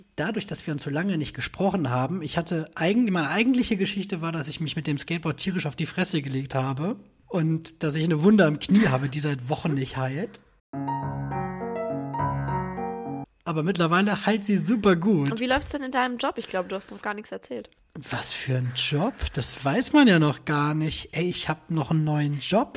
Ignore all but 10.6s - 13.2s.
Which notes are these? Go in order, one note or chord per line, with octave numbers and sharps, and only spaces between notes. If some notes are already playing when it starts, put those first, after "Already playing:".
C#3
A#5
C#2
F#3 G5
A#3
E5
C#3
A#5
C#2 B5
F#3 A#5
A#3 G5
C#3